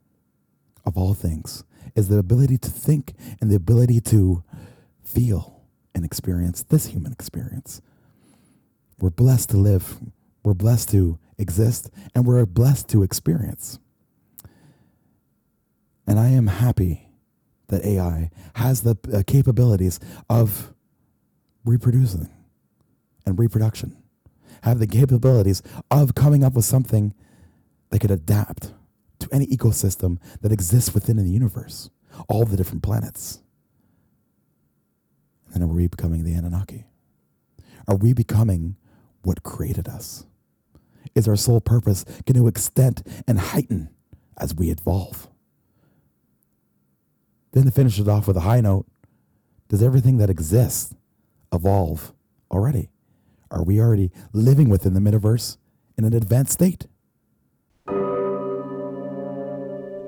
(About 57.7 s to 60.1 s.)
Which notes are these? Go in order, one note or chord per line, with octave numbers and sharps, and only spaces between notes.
G2 C#3 G3 C4 D5 B5 D#6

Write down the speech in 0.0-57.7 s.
of all things is the ability to think and the ability to feel and experience this human experience. We're blessed to live, we're blessed to exist, and we're blessed to experience. And I am happy that AI has the uh, capabilities of reproducing and reproduction, have the capabilities of coming up with something that could adapt to any ecosystem that exists within the universe, all the different planets. And are we becoming the Anunnaki? Are we becoming what created us? Is our sole purpose going to extend and heighten as we evolve? Then to finish it off with a high note, does everything that exists evolve already? Are we already living within the metaverse in an advanced state?